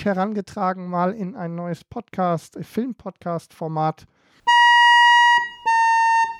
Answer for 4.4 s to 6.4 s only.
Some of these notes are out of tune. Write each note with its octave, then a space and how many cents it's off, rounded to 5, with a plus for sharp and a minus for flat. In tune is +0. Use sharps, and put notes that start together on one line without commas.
A#5 +45
A#5 -40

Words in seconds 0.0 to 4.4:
herangetragen, mal in ein neues Podcast, Film-Podcast-Format